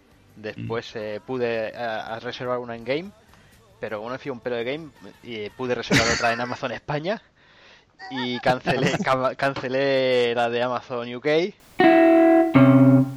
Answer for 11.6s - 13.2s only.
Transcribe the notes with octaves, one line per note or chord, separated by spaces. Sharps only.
E4 F#4
C3 C#4